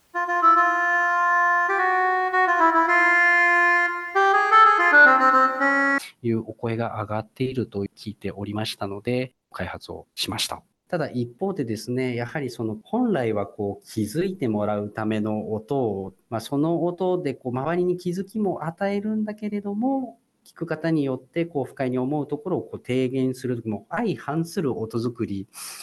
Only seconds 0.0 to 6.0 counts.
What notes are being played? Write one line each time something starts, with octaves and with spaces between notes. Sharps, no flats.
F4
F4
E4
F4
G4
F#4
F#4
F4
E4
E4
F4
G4
G#4
A4
G#4
F4
D4
C4
C4
C4
C#4